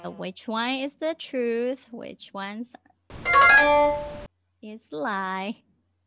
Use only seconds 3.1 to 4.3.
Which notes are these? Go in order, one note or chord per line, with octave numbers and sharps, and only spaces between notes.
F5
C#5
F5
G#5
D4